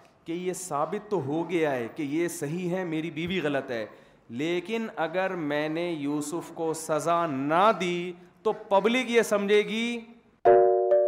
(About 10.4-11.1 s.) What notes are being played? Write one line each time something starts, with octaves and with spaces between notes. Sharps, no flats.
F#4 A#4 D5 F5
D5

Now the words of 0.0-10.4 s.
کہ یہ ثابت تو ہو گیا ہے کہ یہ صحیح ہے میری بیوی غلط ہے لیکن اگر میں نے یوسف کو سزا نہ دی تو پبلک یہ سمجھے گی